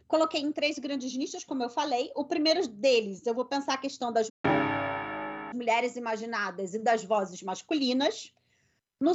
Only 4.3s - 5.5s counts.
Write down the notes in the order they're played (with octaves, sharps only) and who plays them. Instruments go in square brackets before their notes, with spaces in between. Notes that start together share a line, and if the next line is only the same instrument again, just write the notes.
[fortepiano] G#1 C#3 G4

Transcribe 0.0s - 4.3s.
coloquei em três grandes nichos, como eu falei. O primeiro deles, eu vou pensar a questão das